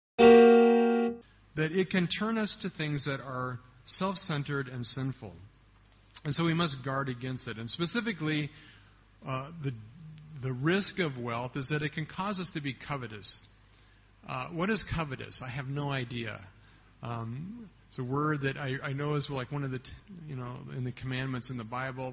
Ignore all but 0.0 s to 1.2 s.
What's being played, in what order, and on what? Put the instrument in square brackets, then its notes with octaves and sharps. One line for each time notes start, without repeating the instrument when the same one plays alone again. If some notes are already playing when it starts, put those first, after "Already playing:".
[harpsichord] A#3 F#4 G4 A#4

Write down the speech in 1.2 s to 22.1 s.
that it can turn us to things that are self centered and sinful. And so we must guard against it. And specifically, uh, the, the risk of wealth is that it can cause us to be covetous. Uh, what is covetous? I have no idea. Um, it's a word that I, I know is like one of the, t- you know, in the commandments in the Bible.